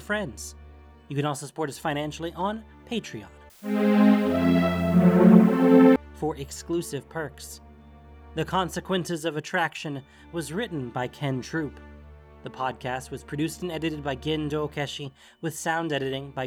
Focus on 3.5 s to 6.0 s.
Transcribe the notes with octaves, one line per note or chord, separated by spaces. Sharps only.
G#3 C4
F2 E5
F3 F#3 A3
C4 A4